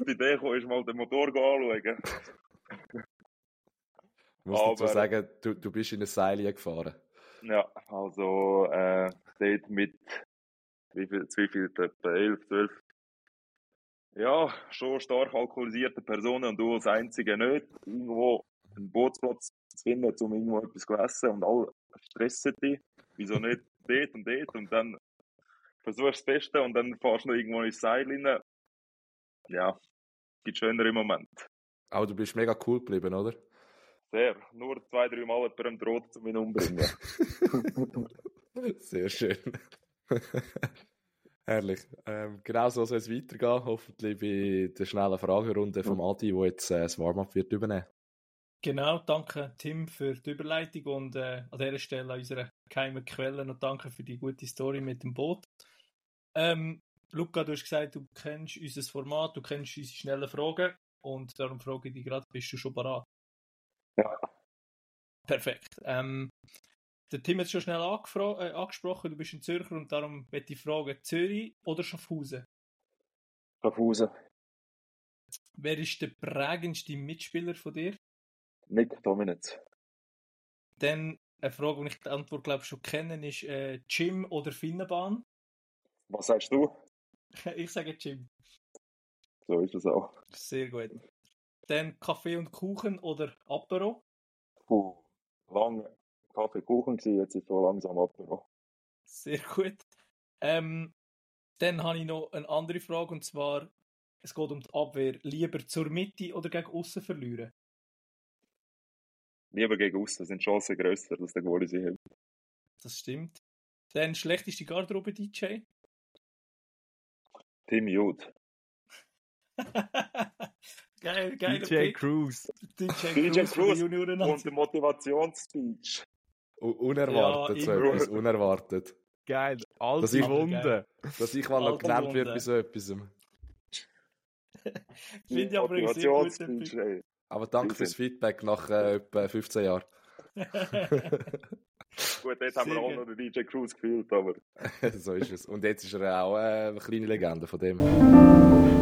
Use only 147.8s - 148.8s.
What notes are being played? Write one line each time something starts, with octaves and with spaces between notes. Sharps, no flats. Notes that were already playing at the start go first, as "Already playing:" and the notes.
Already playing: G1 D3
D#2
C4
F3 D4
D#2
F2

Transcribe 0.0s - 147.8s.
die Idee kam, ist mal den Motor anschauen. Ich muss aber, dazu sagen, du, du bist in eine Seile gefahren. Ja, also äh, dort mit wie viel, wie viel, etwa 11, 12 ja, schon stark alkoholisierte Personen und du als Einzige nicht, irgendwo einen Bootsplatz zu finden, um irgendwo etwas zu essen und alle stressen dich. Wieso nicht dort und dort und dann versuchst das Beste und dann fährst du noch irgendwo ins Seil rein. Ja, gibt schönere Moment. Aber du bist mega cool geblieben, oder? Sehr. Nur zwei, drei Mal jemandem droht, um ihn umbringen. Sehr schön. Herrlich. Ähm, genau so soll es weitergehen. Hoffentlich bei der schnellen Fragerunde vom Adi, wo jetzt äh, das Warm-up wird übernehmen. Genau, danke Tim für die Überleitung und äh, an dieser Stelle unsere geheimen Quellen und danke für die gute Story mit dem Boot. Ähm, Luca, du hast gesagt, du kennst unser Format, du kennst unsere schnellen Fragen und darum frage ich dich gerade, bist du schon bereit? Ja. Perfekt. Ähm, der Tim hat es schon schnell äh, angesprochen, du bist ein Zürcher und darum möchte ich fragen, Zürich oder Schaffhausen? Schaffhausen. Wer ist der prägendste Mitspieler von dir? Nick Dominitz. Dann eine Frage, die ich die Antwort glaube schon kenne, ist äh, Gym oder Finnenbahn? Was sagst du? ich sage Gym. So ist es auch. Sehr gut. Dann Kaffee und Kuchen oder Apero? Puh, lange Kaffee, Kuchen gewesen, jetzt ist so langsam Apero. Sehr gut. Ähm, dann habe ich noch eine andere Frage und zwar, es geht um die Abwehr. Lieber zur Mitte oder gegen außen verlieren? Lieber gegen außen, sind Chancen grösser, dass der Goalie sie hat. Das stimmt. Dann schlechteste Garderobe-DJ? Tim Jude. geil, geil. DJ Cruz. DJ, DJ Cruz und der Motivationsspeech. Unerwartet, ja, so etwas, unerwartet. Geil, alte dass Wunde. Dass ich mal noch genannt werde bei so etwas. Finde ich aber sehr Aber danke fürs Feedback nach äh, etwa 15 Jahren. Gut, jetzt haben wir auch noch den DJ Cruz gefühlt, aber. so ist es. Und jetzt ist er auch äh, eine kleine Legende von dem